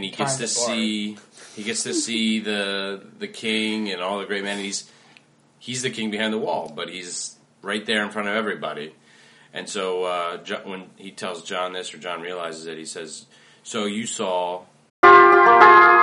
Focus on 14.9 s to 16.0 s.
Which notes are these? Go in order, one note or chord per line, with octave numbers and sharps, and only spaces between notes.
F4 G4
G4
A#3
F4 G#4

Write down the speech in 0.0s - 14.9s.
he gets to see he gets to see the the king and all the great men. And he's he's the king behind the wall, but he's right there in front of everybody. And so uh, Jo- when he tells Jon this, or Jon realizes it, he says, "So you saw